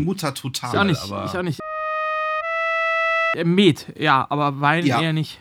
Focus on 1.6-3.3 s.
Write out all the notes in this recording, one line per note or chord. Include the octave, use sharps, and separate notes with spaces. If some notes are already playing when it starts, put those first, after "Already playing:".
Already playing: D#5
E5